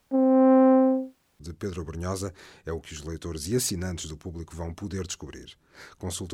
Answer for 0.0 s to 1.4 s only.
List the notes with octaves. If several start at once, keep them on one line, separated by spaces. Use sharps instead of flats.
C4